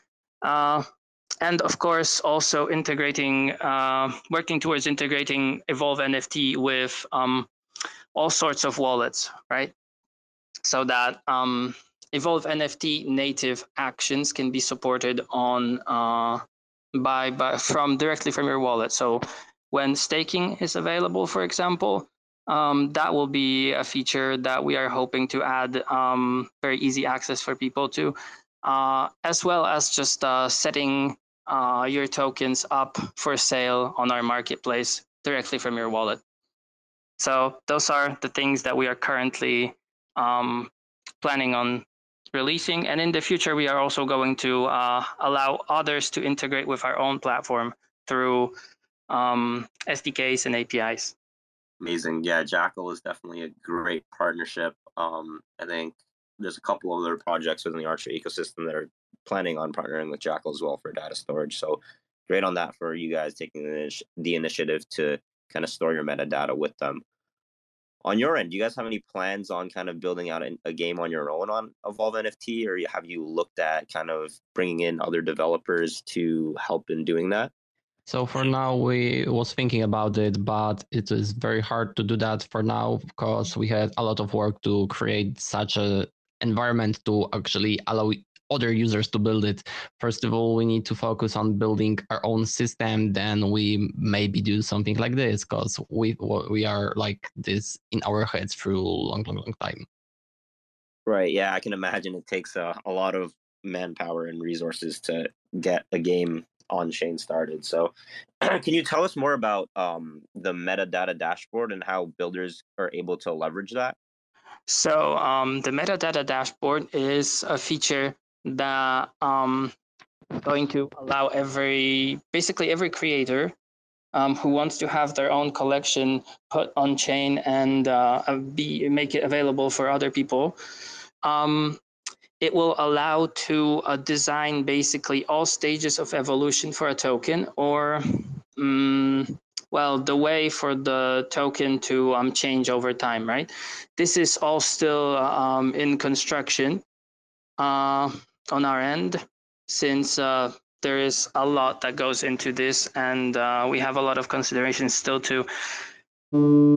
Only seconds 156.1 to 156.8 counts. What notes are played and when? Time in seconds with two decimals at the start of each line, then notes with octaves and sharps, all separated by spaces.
156.34 D3